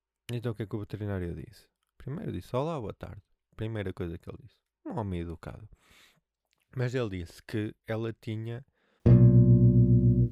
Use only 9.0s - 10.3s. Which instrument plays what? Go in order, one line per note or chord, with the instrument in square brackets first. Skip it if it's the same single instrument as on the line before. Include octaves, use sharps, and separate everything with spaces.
[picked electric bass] B1 A#2